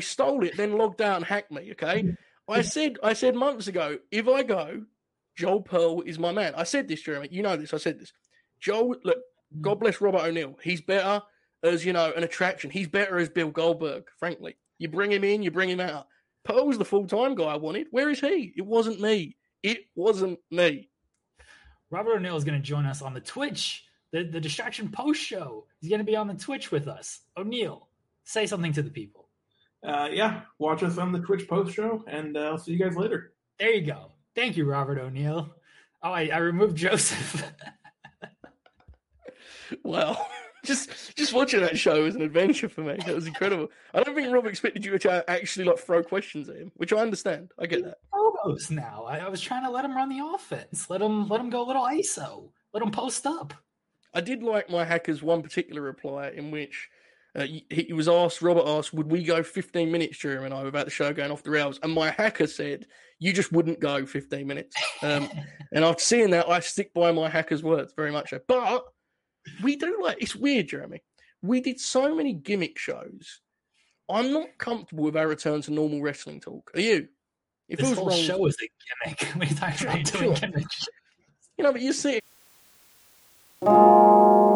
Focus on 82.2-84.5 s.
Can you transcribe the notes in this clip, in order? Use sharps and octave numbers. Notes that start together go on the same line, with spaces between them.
F#3 G#3 A#3 F4